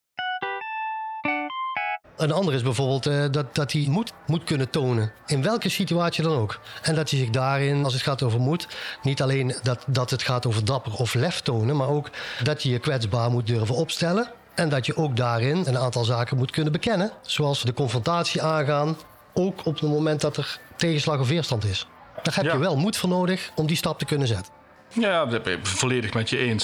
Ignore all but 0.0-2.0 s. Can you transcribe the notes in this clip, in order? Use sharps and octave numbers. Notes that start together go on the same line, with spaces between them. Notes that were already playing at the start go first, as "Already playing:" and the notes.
F#5
G4 B4
A5
D4 F#5
C6
E5 F#5 G#5